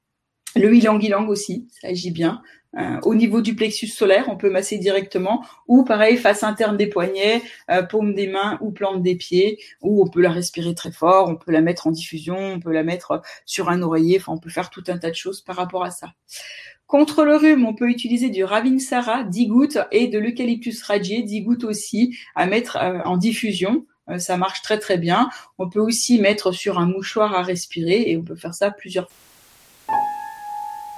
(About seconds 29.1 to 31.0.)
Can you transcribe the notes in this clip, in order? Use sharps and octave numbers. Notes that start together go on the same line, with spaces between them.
G#5 A5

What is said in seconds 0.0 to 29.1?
le ylang ylang aussi, ça agit bien. Euh, au niveau du plexus solaire, on peut masser directement, ou pareil, face interne des poignets, euh, paume des mains ou plante des pieds, ou on peut la respirer très fort, on peut la mettre en diffusion, on peut la mettre sur un oreiller, enfin on peut faire tout un tas de choses par rapport à ça. Contre le rhume, on peut utiliser du Ravinsara, 10 gouttes, et de l'eucalyptus radié, 10 gouttes aussi, à mettre euh, en diffusion. ça marche très très bien. On peut aussi mettre sur un mouchoir à respirer, et on peut faire ça plusieurs